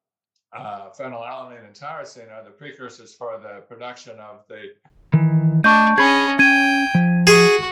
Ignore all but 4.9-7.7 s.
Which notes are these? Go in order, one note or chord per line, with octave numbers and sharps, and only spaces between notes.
D#3 E3
A3 D4 D#5 C#6 G6
C#4 G#4 D#5 B5 G#6
C#4 G5 G#6 D#7
F3
F#4 G#4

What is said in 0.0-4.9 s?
uh, phenylalanine and tyrosine are the precursors for the production of the